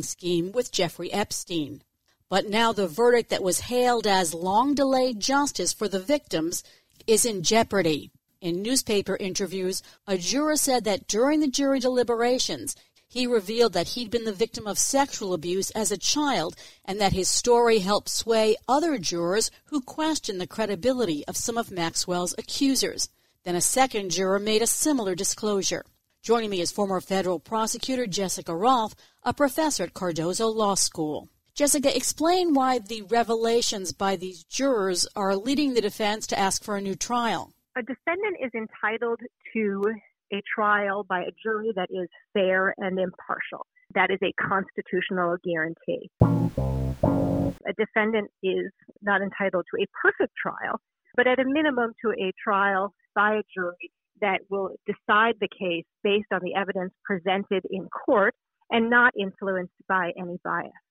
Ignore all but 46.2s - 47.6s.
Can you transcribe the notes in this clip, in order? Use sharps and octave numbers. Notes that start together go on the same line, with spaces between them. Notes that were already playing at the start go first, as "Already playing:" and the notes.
A#2 E3 F3 C#4
C2
F#1 A2 F3 C#4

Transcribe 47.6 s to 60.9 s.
A defendant is not entitled to a perfect trial, but at a minimum to a trial by a jury that will decide the case based on the evidence presented in court and not influenced by any bias.